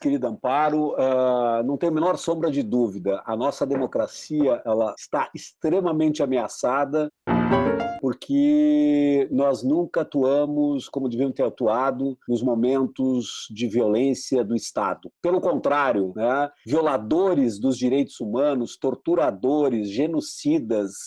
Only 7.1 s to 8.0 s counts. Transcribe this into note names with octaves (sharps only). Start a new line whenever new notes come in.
A#1 D#2 F3
E2 C3 G4 C#5 B5
A3 C#4 A#4
F5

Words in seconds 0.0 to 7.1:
querido Amparo, uh, não tem a menor sombra de dúvida. A nossa democracia ela está extremamente ameaçada